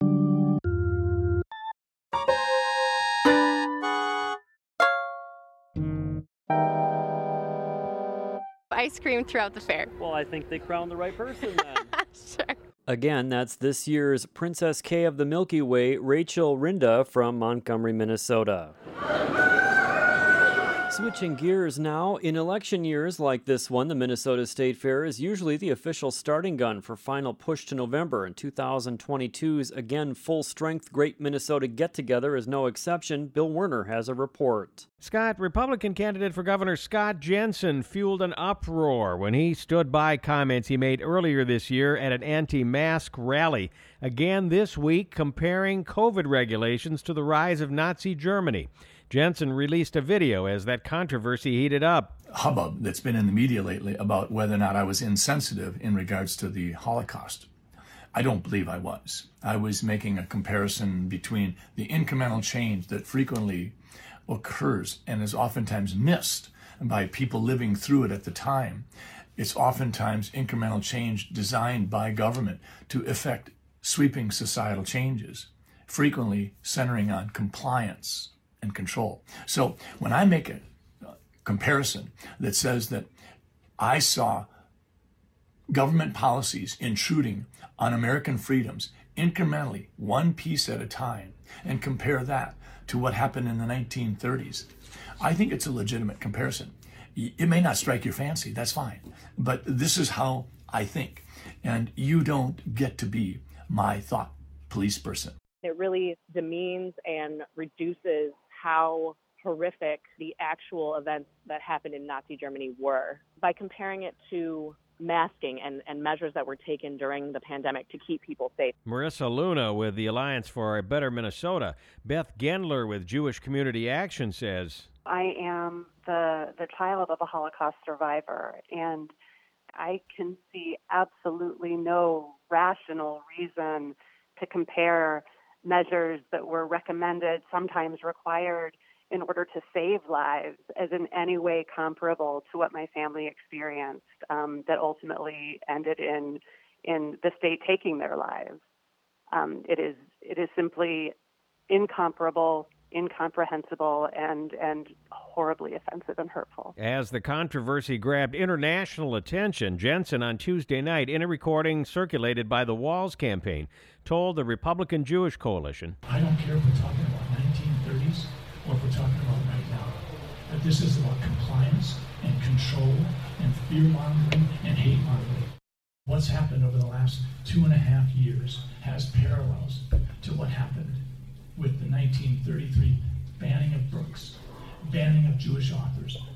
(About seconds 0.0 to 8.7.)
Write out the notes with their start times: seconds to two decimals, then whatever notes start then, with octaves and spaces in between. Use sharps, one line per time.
0.01 D3 F#3 G3 D4
0.64 E2 G2 F4
1.52 A5
2.13 C#5 A#5 D6
2.28 C5 G#5 A#5
3.25 D4 B4 D5 B5 A6
3.82 G#4 F#5 C#6
4.80 C#5 F5
5.76 F#1 D#3
6.50 D#3 G3 G#3 B3 E5 G5 A#5